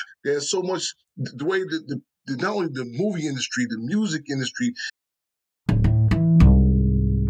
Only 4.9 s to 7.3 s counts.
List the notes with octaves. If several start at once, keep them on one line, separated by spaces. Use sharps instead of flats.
D1
A2
E3
C2 G#2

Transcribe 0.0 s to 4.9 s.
There's so much the way that the not only the movie industry, the music industry,